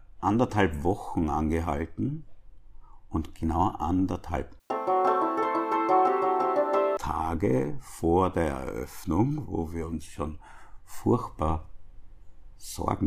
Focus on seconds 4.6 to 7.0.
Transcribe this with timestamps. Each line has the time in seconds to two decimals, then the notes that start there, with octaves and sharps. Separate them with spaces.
4.70 A3 C4
4.87 F#3
5.05 A3 C4
5.21 E4
5.37 A4
5.42 C5
5.55 E4
5.71 A4 C5
5.89 F#3
6.05 C4 G4
6.22 F#3
6.40 C4 G4
6.56 D4
6.73 G4 C5 E5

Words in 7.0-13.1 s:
Tage vor der Eröffnung, wo wir uns schon furchtbar Sorgen